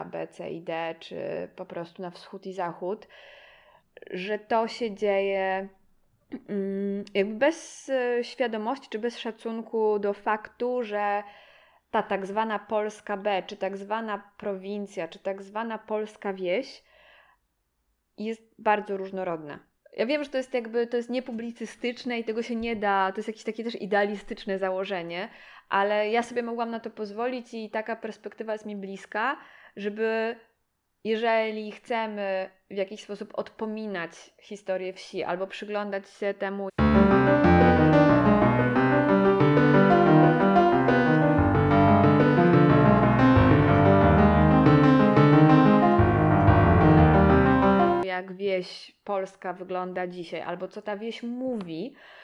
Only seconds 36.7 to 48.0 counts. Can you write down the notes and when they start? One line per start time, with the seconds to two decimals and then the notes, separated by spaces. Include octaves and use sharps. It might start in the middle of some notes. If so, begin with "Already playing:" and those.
36.78 D2
36.95 G3
37.11 C3
37.27 D4
37.44 F2
37.61 B3
37.76 D#3
37.93 D4
38.09 B1
38.25 G#3
38.42 B2
38.59 B3
38.75 C3
38.92 D4
39.08 G3
39.25 G4
39.40 D3
39.57 B3
39.74 G3
39.90 F4
40.06 D#3
40.23 B3
40.40 G3
40.56 F4
40.72 C3
40.88 B3
41.06 D#3
41.21 D4
41.38 G1
41.55 D3
41.71 G2
41.88 G#3
42.04 D3
42.20 B3
42.37 F3
42.53 D3
42.69 B1
42.85 G#3
43.03 B2
43.19 C4
43.36 G#1
43.51 D3
43.68 G2
43.85 G3
44.01 D#2
44.18 G#3
44.34 D#3
44.51 C4
44.66 D3
44.83 C4
44.99 G#3
45.17 D3
45.33 D#3
45.49 C4
45.65 G#3
45.82 F4
45.98 G#1
46.15 D#3
46.31 G2
46.47 G#1
46.63 F1
46.81 D#3
46.97 D#2
47.14 G3
47.29 C3
47.46 C4
47.62 G3
47.79 F4